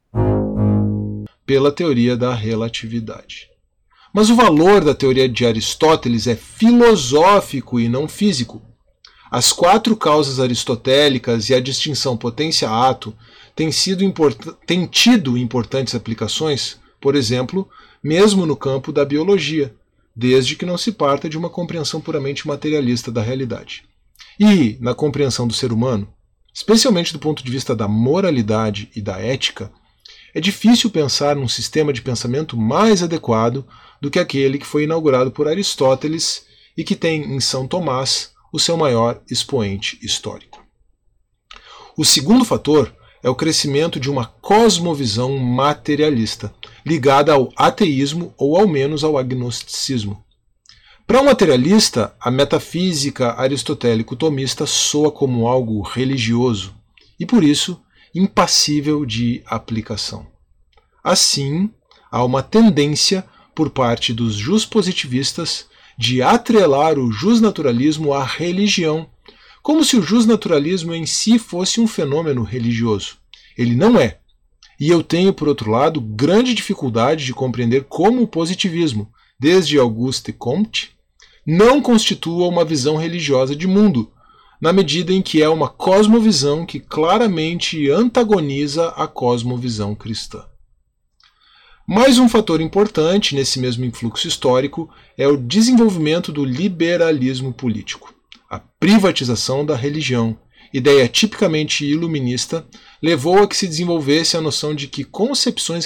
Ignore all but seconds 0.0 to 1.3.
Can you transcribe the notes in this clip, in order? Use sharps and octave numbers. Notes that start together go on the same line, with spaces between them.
G#1 G#2
G#1 G#2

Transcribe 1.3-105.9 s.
pela teoria da relatividade. Mas o valor da teoria de Aristóteles é filosófico e não físico. As quatro causas aristotélicas e a distinção potência-ato têm, têm tido importantes aplicações, por exemplo, mesmo no campo da biologia, desde que não se parta de uma compreensão puramente materialista da realidade. E, na compreensão do ser humano, especialmente do ponto de vista da moralidade e da ética, é difícil pensar num sistema de pensamento mais adequado do que aquele que foi inaugurado por Aristóteles e que tem em São Tomás o seu maior expoente histórico. O segundo fator é o crescimento de uma cosmovisão materialista, ligada ao ateísmo ou ao menos ao agnosticismo. Para um materialista, a metafísica aristotélico-tomista soa como algo religioso e, por isso, impassível de aplicação. Assim, há uma tendência por parte dos juspositivistas de atrelar o justnaturalismo à religião, como se o justnaturalismo em si fosse um fenômeno religioso. Ele não é. E eu tenho, por outro lado, grande dificuldade de compreender como o positivismo, desde Auguste Comte, não constitua uma visão religiosa de mundo, na medida em que é uma cosmovisão que claramente antagoniza a cosmovisão cristã. Mais um fator importante nesse mesmo influxo histórico é o desenvolvimento do liberalismo político. A privatização da religião, ideia tipicamente iluminista, levou a que se desenvolvesse a noção de que concepções